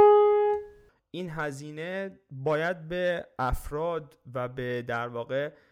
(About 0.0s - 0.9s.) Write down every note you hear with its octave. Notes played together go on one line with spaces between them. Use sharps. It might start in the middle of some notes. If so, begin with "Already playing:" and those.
Already playing: G#4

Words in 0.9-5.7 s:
این هزینه باید به افراد و به در واقع